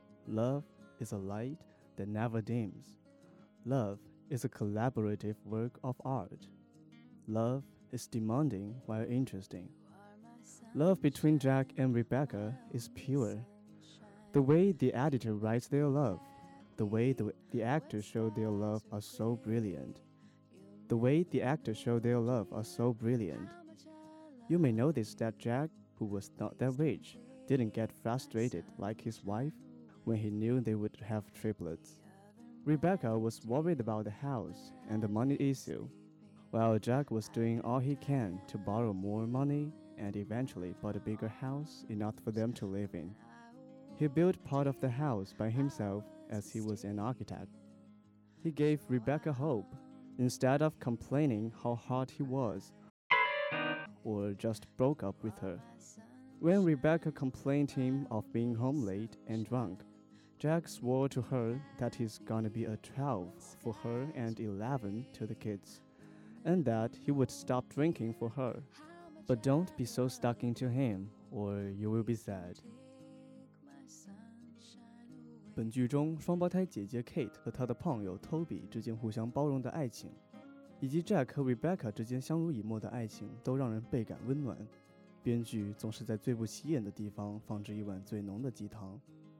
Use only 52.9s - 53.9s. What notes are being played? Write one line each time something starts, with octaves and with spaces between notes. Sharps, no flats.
A4 B4 C#5 B5 C6
C#5 D5
D#3 B3 D4 D#4